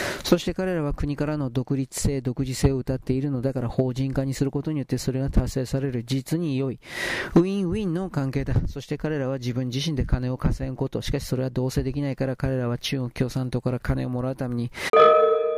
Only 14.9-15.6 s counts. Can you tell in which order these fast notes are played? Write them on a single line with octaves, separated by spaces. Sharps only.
A4 D#5 A#4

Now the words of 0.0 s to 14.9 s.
そして彼らは国からの独立性、独自性を謳っているのだから法人化にすることによってそれが達成される実に良い。ウィンウィンの関係だ。そして彼らは自分自身で金を稼ぐこと。しかしそれはどうせできないから彼らは中国共産党から金をもらうために